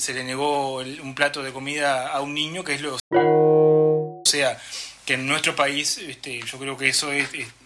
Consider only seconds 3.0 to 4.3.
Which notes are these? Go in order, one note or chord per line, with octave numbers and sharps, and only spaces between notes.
D#3 F4 C#5 F#5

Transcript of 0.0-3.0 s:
se le negó el- un plato de comida a un niño, que es lo, o